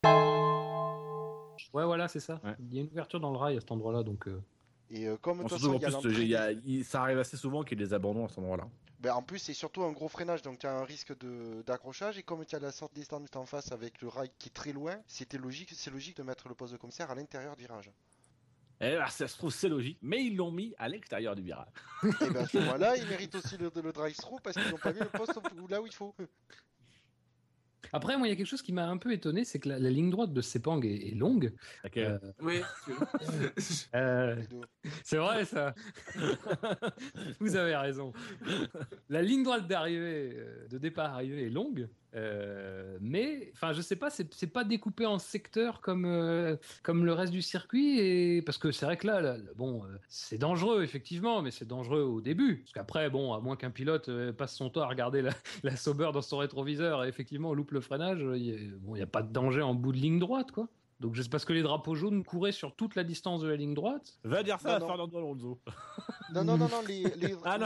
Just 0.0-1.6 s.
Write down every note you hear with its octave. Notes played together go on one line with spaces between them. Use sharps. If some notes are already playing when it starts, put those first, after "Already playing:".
D#3 A4 E5 G5 G#5 C6